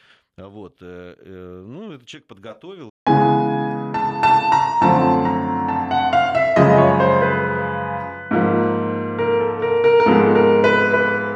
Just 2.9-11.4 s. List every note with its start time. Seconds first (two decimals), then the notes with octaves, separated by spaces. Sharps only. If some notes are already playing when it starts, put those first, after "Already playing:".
3.07 C#3 E3 G#3 B3 G#5
3.94 A5
4.23 A5
4.52 A#5
4.81 F#2 D3 F3 A3 C4 A5
5.25 A#5
5.68 A5
5.91 F#5
6.13 F5
6.35 E5
6.56 F#2 C#3 F3 G#3 D#5
6.78 C#5
7.00 C5
7.22 B4
8.31 G#2 F3 A#3
9.19 A#4
9.40 A4
9.62 A#4
9.84 A#4
10.00 A#4
10.06 G#2 F3 G#3 B3 A4
10.35 A#4
10.64 B4
10.93 B4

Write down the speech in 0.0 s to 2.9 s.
Вот. Э, э, ну, этот человек подготовил.